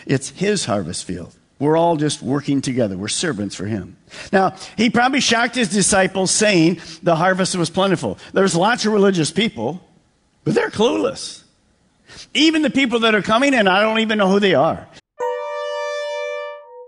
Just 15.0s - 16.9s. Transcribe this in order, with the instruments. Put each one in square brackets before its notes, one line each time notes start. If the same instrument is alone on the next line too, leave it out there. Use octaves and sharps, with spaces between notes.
[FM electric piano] B4 A#5 [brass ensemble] D5